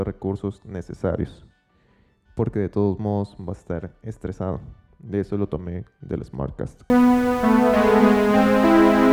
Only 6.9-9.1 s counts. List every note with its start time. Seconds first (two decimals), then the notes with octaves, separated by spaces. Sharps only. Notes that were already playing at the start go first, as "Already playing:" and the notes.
Already playing: B3
7.43 A3
7.73 G#3
8.03 G#3
8.33 C4
8.63 E4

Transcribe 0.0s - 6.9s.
recursos necesarios, porque de todos modos va a estar estresado. De eso lo tomé del Smartcast